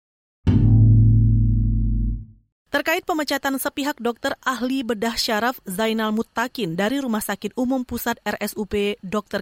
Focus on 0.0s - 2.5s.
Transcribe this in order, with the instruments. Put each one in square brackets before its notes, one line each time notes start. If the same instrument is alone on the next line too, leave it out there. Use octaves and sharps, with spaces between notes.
[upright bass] G1 A2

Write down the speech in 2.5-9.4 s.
Terkait pemecatan sepihak dokter ahli bedah syaraf Zainal Muttakin dari Rumah Sakit Umum Pusat RSUP Dr.